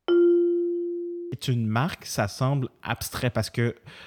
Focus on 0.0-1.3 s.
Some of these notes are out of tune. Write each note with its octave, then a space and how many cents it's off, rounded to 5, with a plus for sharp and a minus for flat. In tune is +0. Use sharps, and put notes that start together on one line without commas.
F4 -15